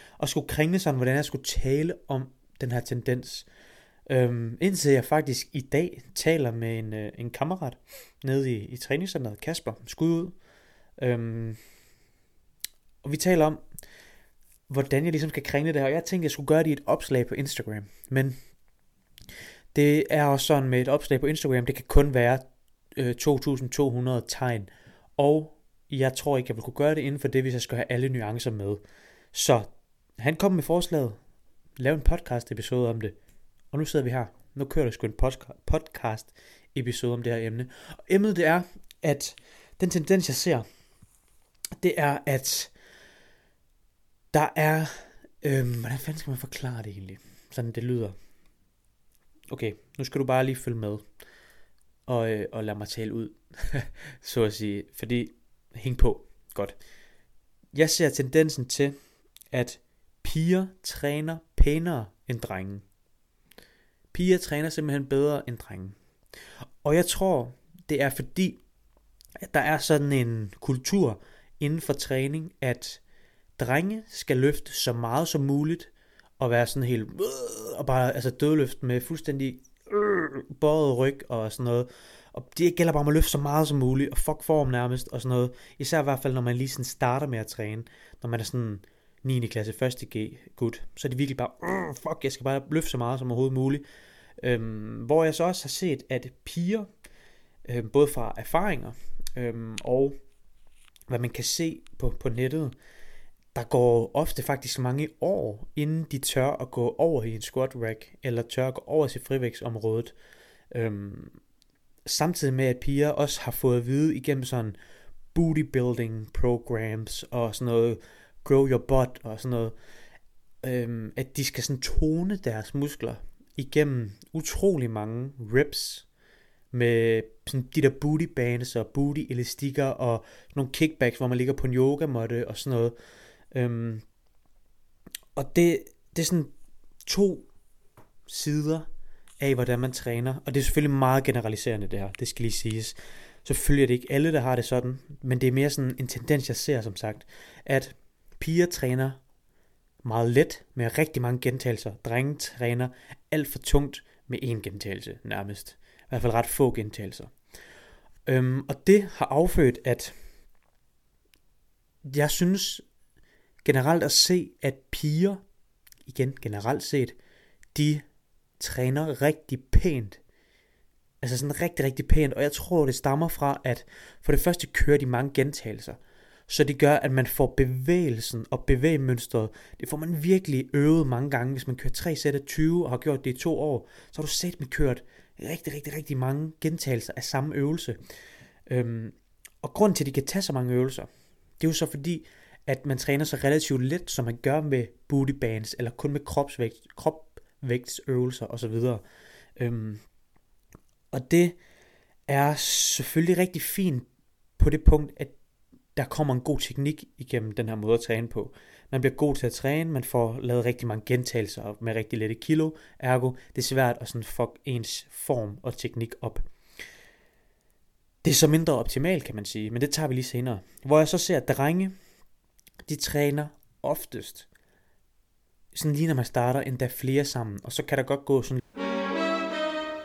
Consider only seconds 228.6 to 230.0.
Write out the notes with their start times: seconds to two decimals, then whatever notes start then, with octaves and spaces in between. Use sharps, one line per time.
228.77 G3 A#3 C#4 A#4
229.14 E4 E5
229.51 D#4 D#5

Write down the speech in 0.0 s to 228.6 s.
at skulle kringle sådan, hvordan jeg skulle tale om den her tendens. Øhm, indtil jeg faktisk i dag taler med en, øh, en kammerat nede i, i træningscenteret, Kasper, skud ud. Øhm, og vi taler om, hvordan jeg ligesom skal kringle det her. Og jeg tænkte, jeg skulle gøre det i et opslag på Instagram. Men det er også sådan med et opslag på Instagram, det kan kun være øh, 2.200 tegn. Og jeg tror ikke, jeg vil kunne gøre det inden for det, hvis jeg skal have alle nuancer med. Så han kom med forslaget. Lav en podcast episode om det. Og nu sidder vi her. Nu kører der sgu en podcast episode om det her emne. Og emnet det er, at den tendens, jeg ser, det er, at der er, øhm, hvordan fanden skal man forklare det egentlig? Sådan det lyder. Okay, nu skal du bare lige følge med. Og, øh, og lad mig tale ud, så at sige. Fordi, hæng på, godt. Jeg ser tendensen til, at piger træner pænere end drenge. Piger træner simpelthen bedre end drenge. Og jeg tror, det er fordi, at der er sådan en kultur inden for træning, at drenge skal løfte så meget som muligt, og være sådan helt, øh, og bare altså dødløft med fuldstændig øh, bøjet ryg og sådan noget. Og det gælder bare om at løfte så meget som muligt, og fuck form nærmest, og sådan noget. Især i hvert fald, når man lige sådan starter med at træne, når man er sådan 9. klasse 1. G gut, så er det virkelig bare, fuck, jeg skal bare løfte så meget som overhovedet muligt. Øhm, hvor jeg så også har set, at piger, øhm, både fra erfaringer øhm, og hvad man kan se på, på nettet, der går ofte faktisk mange år, inden de tør at gå over i en squat rack, eller tør at gå over til frivægtsområdet. Øhm, samtidig med, at piger også har fået at vide igennem sådan bodybuilding programs og sådan noget, grow your butt og sådan noget, øhm, at de skal sådan tone deres muskler igennem utrolig mange reps med sådan de der booty bands og booty elastikker og nogle kickbacks, hvor man ligger på en yogamåtte og sådan noget. Øhm, og det, det er sådan to sider af, hvordan man træner. Og det er selvfølgelig meget generaliserende det her, det skal lige siges. Selvfølgelig er det ikke alle, der har det sådan, men det er mere sådan en tendens, jeg ser som sagt, at piger træner meget let med rigtig mange gentagelser. Drenge træner alt for tungt med én gentagelse nærmest. I hvert fald ret få gentagelser. Øhm, og det har affødt, at jeg synes generelt at se, at piger, igen generelt set, de træner rigtig pænt. Altså sådan rigtig, rigtig pænt. Og jeg tror, det stammer fra, at for det første kører de mange gentagelser. Så det gør, at man får bevægelsen og bevægemønstret. Det får man virkelig øvet mange gange. Hvis man kører 3 sæt af 20 og har gjort det i to år, så har du set med kørt rigtig, rigtig, rigtig mange gentagelser af samme øvelse. Øhm, og grund til, at de kan tage så mange øvelser, det er jo så fordi, at man træner så relativt let, som man gør med booty bands, eller kun med kropsvægt, krop, vægtsøvelser osv. Øhm, og det er selvfølgelig rigtig fint på det punkt, at der kommer en god teknik igennem den her måde at træne på. Man bliver god til at træne, man får lavet rigtig mange gentagelser med rigtig lette kilo, ergo det er svært at sådan fuck ens form og teknik op. Det er så mindre optimalt, kan man sige, men det tager vi lige senere. Hvor jeg så ser, at drenge, de træner oftest, sådan lige når man starter, endda flere sammen, og så kan der godt gå sådan